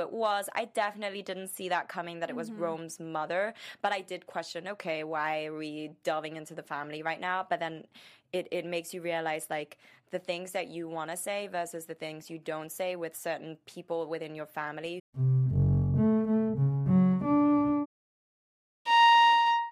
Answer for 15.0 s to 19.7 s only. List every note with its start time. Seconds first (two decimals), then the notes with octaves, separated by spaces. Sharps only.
15.16 C3
15.51 F#1
15.97 A3
16.28 A3
16.57 C#3
16.88 F#3
17.25 D4
18.87 A#5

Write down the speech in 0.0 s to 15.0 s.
it was. I definitely didn't see that coming that it was mm-hmm. Rome's mother, but I did question, okay, why are we delving into the family right now? But then it, it makes you realize like the things that you want to say versus the things you don't say with certain people within your family